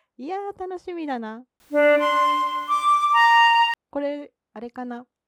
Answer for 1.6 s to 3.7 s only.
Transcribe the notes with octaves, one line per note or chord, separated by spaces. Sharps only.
D4
C6
D6
A#5